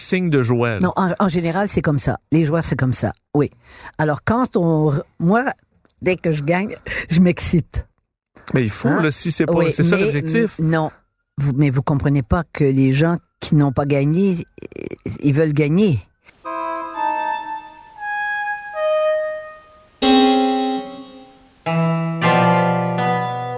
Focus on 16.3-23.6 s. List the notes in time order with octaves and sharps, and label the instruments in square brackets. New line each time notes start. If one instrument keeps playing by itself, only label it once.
[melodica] E4 C5 D#6
[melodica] D#4 [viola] A5
[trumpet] G#5
D#5
[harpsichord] C4 C#4 G#4
[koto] E3
B2 F3 F4 G4 D5
B3